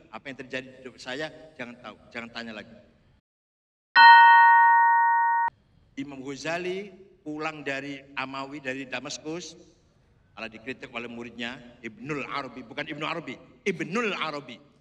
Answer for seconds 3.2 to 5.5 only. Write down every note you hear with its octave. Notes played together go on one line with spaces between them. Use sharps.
A#5 C#6 F#6 A#6